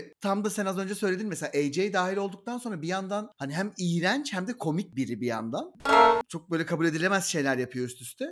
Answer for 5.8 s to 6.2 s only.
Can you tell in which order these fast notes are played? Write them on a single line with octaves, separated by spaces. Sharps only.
C#4 A3 A#3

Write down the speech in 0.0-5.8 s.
tam da sen az önce söyledin mesela AJ dahil olduktan sonra bir yandan hani hem iğrenç hem de komik biri bir yandan.